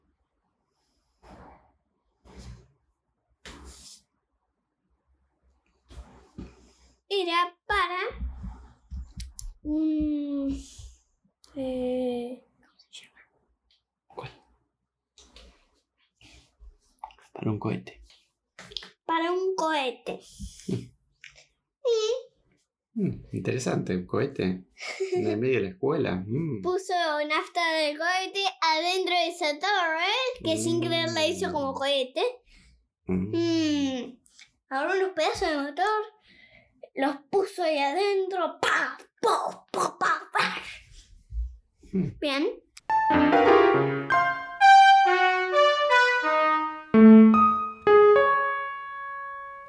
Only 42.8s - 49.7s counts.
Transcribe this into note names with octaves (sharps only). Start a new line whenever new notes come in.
A5
F2 D4 D#4
F#4 A#4 B4 F5 G5
E4 F4 G4 G#4 A#4 C#6
C#3
F5 C6 G6
G5
F#4
D5
B4
D#4
A3
D#6
G#4
C#5